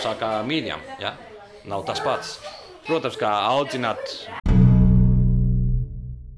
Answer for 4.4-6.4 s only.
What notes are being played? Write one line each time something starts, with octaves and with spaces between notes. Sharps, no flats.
D1 B1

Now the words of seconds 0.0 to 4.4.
saka Mīļam. Ja? Nav tas pats. Protams, kā audzināt